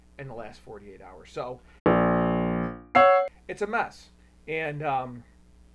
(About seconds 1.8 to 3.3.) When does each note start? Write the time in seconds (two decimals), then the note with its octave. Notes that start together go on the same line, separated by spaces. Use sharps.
1.86 A#1
2.95 C#5 F#5 E6 C7